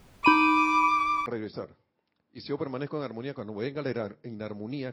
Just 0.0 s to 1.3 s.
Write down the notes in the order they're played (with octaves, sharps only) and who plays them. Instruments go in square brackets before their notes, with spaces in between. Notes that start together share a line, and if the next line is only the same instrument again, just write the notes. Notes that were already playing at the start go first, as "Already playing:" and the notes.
[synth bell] D#4 B5 D#7 [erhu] D6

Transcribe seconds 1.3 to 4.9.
regresar. Y si yo permanezco en armonía, cuando venga la inar- inarmonía